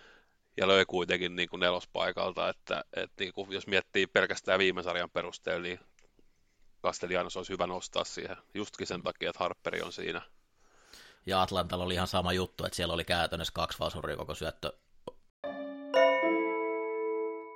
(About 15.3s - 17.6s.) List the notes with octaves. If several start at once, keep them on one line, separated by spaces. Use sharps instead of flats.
C#4 D5
C5 E5 B5 C#7
E4 A4